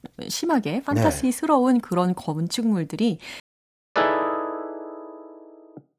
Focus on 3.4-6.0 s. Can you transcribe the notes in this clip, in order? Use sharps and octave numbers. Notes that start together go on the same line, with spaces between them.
D#4 E4 G#4 A4 B4 D5